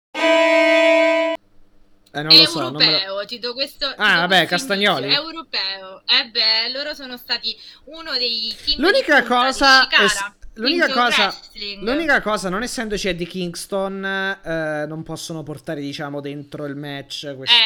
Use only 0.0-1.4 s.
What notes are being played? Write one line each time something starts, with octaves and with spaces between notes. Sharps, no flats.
D#4 E4